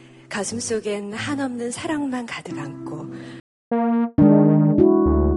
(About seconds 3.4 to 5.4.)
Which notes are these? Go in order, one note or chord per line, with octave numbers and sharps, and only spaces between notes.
A#3
D#3 G#3 D4
E4 F#4
D2